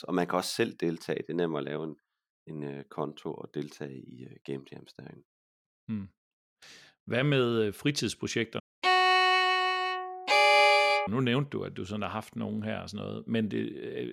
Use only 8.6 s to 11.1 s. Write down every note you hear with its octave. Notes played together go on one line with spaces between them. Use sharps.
F#4
G#4 D5